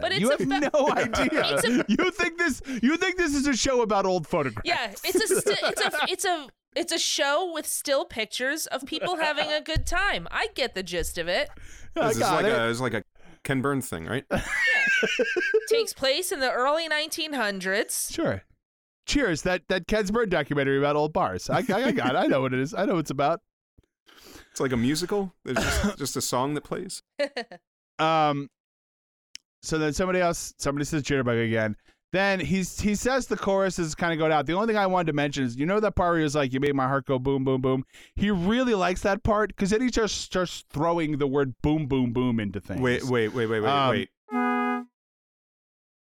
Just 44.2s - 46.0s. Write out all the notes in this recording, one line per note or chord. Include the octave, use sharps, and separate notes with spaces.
B3 G#4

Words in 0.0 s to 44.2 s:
But it's you have about- no idea. A- you think this? You think this is a show about old photographs? Yeah, it's a sti- it's a it's a it's a show with still pictures of people having a good time. I get the gist of it. I This is got like it. a, it's like a Ken Burns thing, right? Takes place in the early 1900s. Sure. Cheers. That that Ken Burns documentary about old bars. I, I, I got it. I know what it is. I know what it's about. It's like a musical. There's just, just a song that plays. Um. So then somebody else, somebody says jitterbug again. Then he's he says the chorus is kind of going out. The only thing I wanted to mention is you know that part where he was like, "You made my heart go boom boom boom." He really likes that part because then he just starts throwing the word boom boom boom into things. Wait, wait, wait, wait, wait, Um, wait.